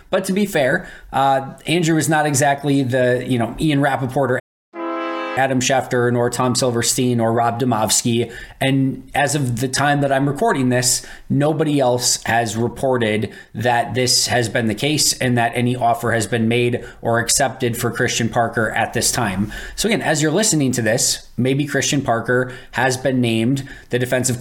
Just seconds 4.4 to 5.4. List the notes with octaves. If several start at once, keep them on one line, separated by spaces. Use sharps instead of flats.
G#3 C4 E4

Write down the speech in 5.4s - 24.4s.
Adam Schefter nor Tom Silverstein or Rob Demovsky. And as of the time that I'm recording this, nobody else has reported that this has been the case and that any offer has been made or accepted for Christian Parker at this time. So again, as you're listening to this, maybe Christian Parker has been named the defensive